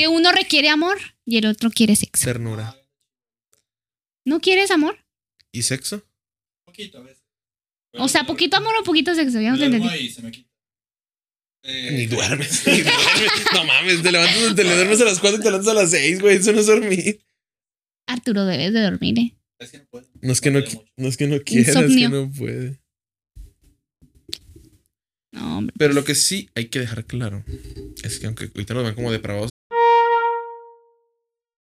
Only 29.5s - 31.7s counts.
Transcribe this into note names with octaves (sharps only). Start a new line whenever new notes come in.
A#4